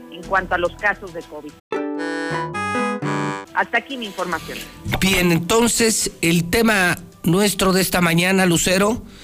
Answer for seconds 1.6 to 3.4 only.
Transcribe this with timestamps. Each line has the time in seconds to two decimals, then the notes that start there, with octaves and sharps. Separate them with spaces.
1.72 D4 G4 A4
1.98 E3
2.30 D#2 F4 B5
2.54 G2 G#4
2.75 G#3 B3
3.02 G2 D3 F#3 G#3